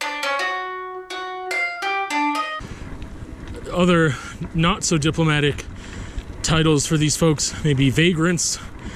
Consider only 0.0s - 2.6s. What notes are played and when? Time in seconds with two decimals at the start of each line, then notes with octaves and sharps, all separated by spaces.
0.01 D4
0.23 C#4
0.39 F#4
1.10 F#4
1.51 F5
1.82 G4
2.10 D4
2.35 D#5